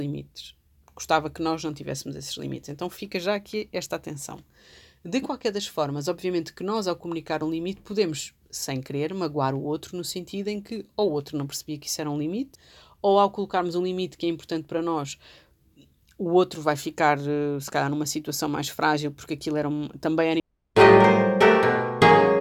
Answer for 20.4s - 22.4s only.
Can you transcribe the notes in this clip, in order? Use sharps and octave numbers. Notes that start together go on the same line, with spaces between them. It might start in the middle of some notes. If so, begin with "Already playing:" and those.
A2 F#3 G3 F4 G4 D#5
A#4 C5
A3 F#4 G4 A4 A#4
B2
F#3 G#3 A#3 C#4 G#4